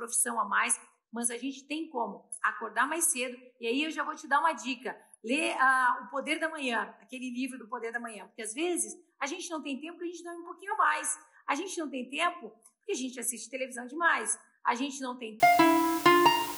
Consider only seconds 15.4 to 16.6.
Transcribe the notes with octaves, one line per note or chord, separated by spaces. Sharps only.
F5
E4
F4
A#5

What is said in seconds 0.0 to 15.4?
profissão a mais, mas a gente tem como acordar mais cedo. E aí eu já vou te dar uma dica: lê uh, O Poder da Manhã, aquele livro do Poder da Manhã, porque às vezes a gente não tem tempo porque a gente dorme um pouquinho a mais. A gente não tem tempo porque a gente assiste televisão demais. A gente não tem